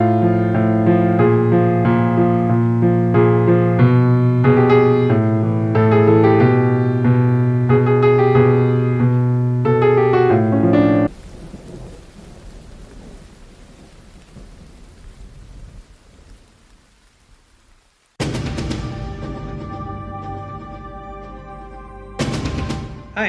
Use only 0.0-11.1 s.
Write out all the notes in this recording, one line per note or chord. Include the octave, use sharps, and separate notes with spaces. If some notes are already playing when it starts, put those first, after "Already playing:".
Already playing: A2 F4
F3
A2
F3
A#2 G#4
F3
A#2
F3
A#2
F3
A#2 G#4
F3
B2
B2 G#4
G4
G#4
A2
E3
A2 A4
G#4
E3 A4
G4
B2 G4
B2
B2 G#4
G#4
G#4
G4
B2 G#4
B2
B2 A4
G#4
G4
F#4
A2 F4
C#4
F3
D4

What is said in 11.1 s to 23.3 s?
A